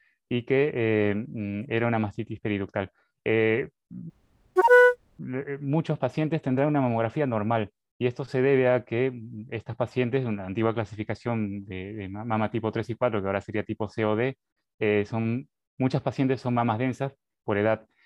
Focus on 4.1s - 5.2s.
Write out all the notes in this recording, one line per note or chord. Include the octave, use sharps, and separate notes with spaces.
F#4
A#5
B4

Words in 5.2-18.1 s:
muchos pacientes tendrán una mamografía normal y esto se debe a que mm, estas pacientes, una antigua clasificación de, mama tipo 3 y 4, que ahora sería tipo COD, son, muchas pacientes son mamas densas por edad.